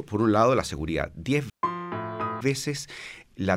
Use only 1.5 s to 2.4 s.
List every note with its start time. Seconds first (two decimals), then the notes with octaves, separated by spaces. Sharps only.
1.63 F3 C6
1.92 A2
2.20 A2 D#6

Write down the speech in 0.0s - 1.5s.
por, un lado la seguridad, diez